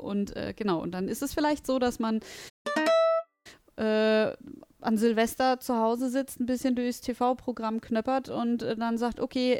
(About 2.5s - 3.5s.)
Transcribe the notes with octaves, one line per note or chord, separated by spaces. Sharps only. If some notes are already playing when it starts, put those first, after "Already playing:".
D5
D#4
E5